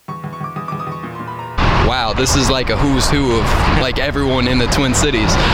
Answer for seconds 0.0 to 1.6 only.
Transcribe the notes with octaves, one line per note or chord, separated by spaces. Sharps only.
E2 C#6
E2
C#6
E2 D6
E2 D#6
D6
E2
D#6
E2 C#6
A#2
C6
A#2
B5
A#5